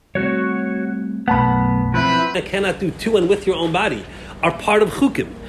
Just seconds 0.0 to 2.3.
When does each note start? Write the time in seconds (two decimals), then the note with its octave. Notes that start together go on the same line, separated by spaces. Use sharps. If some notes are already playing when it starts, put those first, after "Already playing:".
0.15 G3 A3 C4 F#4 C#5
1.28 B1 F#2 A3 B3 F#5 A5 B5
1.94 F3 C4 E4 B4